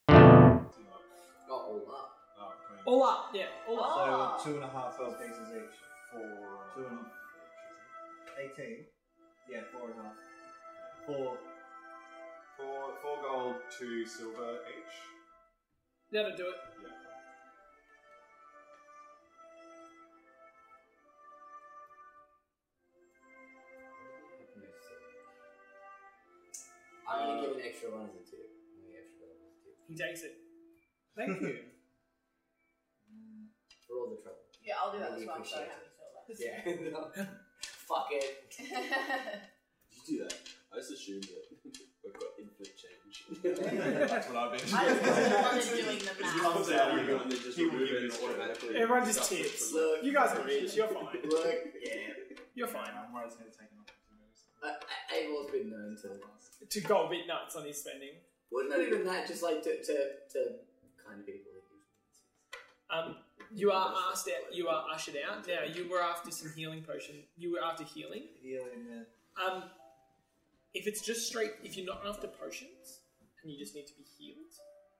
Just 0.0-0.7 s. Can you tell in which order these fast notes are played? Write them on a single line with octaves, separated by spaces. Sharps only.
D3 F2 A3 B2